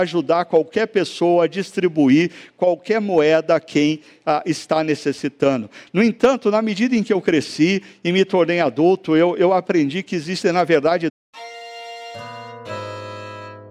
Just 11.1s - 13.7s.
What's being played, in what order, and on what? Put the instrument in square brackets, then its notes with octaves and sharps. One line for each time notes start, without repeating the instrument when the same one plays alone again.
[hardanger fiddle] A#4 F5
[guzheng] A#2 B3
[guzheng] G#2 B2 F#3 [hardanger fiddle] E4 D#5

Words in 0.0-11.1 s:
ajudar qualquer pessoa a distribuir qualquer moeda a quem ah, está necessitando. No entanto, na medida em que eu cresci e me tornei adulto, eu, eu aprendi que existem, na verdade,